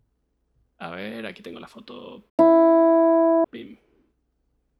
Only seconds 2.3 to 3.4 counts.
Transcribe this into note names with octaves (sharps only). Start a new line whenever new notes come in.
E4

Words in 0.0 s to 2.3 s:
A ver, aquí tengo la foto.